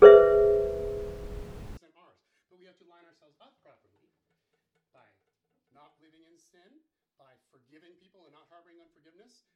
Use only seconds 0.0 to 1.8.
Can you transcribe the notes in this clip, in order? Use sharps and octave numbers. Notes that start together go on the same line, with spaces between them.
G#4 B4 C5 E5